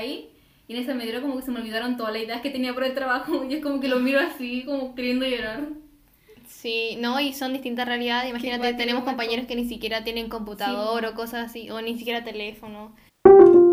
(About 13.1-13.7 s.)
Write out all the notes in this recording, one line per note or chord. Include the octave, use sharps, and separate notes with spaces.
G4
F4
F4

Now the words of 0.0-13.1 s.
ahí. Y en esa media hora como que se me olvidaron todas las ideas que tenía por el trabajo y es como que lo miro así, como queriendo llorar. Sí, no, y son distintas realidades. Imagínate, tenemos compañeros que ni siquiera tienen computador o cosas así, o ni siquiera teléfono.